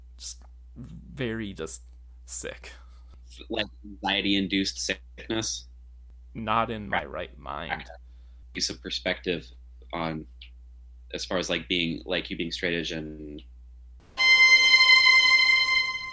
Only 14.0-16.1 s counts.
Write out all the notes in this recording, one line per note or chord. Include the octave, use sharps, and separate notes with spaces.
C6 C7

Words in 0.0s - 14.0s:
just very just sick, Like anxiety induced sickness. not in my right mind. Piece of perspective on as far as like being like you being straight edge and